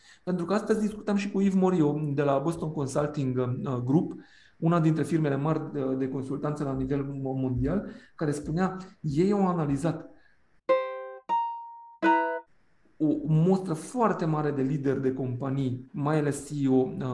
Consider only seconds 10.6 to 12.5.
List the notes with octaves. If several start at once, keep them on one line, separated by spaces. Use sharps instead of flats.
G4 C5
A#5
E4 B4 A#5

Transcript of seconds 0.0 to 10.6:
Pentru că astăzi discutam și cu Yves Morio de la Boston Consulting uh, Group, una dintre firmele mari de consultanță la nivel mondial, care spunea, ei au analizat